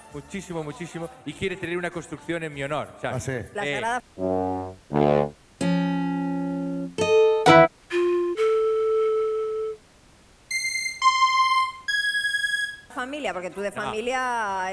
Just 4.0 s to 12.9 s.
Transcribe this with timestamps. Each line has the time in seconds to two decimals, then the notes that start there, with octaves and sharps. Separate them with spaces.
4.18 F#2
4.91 D2
5.61 F3 C#4
6.98 A4 D#5
7.46 E2 D#3 E3 E4 B4 F#5
7.91 F4
8.37 A4
10.51 C7
11.02 C6
11.88 G#6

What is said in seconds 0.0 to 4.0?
muchísimo, muchísimo y quiere tener una construcción en mi honor. ¿sabes? La Eh, Sagrada